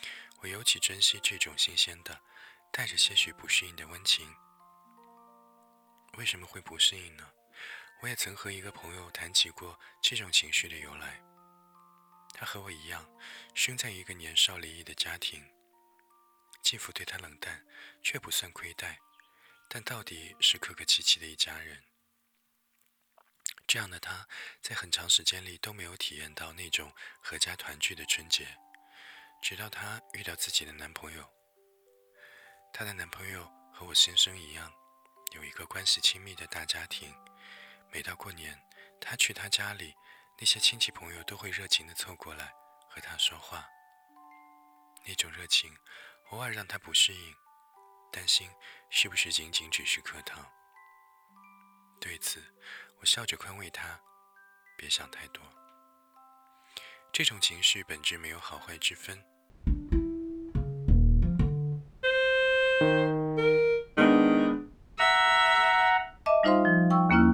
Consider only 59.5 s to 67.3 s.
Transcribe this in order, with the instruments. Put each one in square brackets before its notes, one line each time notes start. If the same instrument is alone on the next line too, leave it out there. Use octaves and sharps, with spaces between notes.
[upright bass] D4
E4
C#3
D#1
F3
D3
[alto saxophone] C5
[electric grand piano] D#3
[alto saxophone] A#4
[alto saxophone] D#3 [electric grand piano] G#3 B3 D4
[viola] E5 [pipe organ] F#5 A#5
[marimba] D#5 E5 A5 D6
G3 D#4 F4 C5 F5 C6
F3
G5 C#6 E6
D#2 A#3 C#4 E4 F6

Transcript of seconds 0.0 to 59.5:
我尤其珍惜这种新鲜的、带着些许不适应的温情。为什么会不适应呢？我也曾和一个朋友谈起过这种情绪的由来。他和我一样，生在一个年少离异的家庭，继父对他冷淡，却不算亏待，但到底是客客气气的一家人。这样的他，在很长时间里都没有体验到那种阖家团聚的春节，直到她遇到自己的男朋友。她的男朋友和我先生一样，有一个关系亲密的大家庭，每到过年，她去他家里。那些亲戚朋友都会热情地凑过来和他说话，那种热情偶尔让他不适应，担心是不是仅仅只是客套。对此，我笑着宽慰他：“别想太多。这种情绪本质没有好坏之分，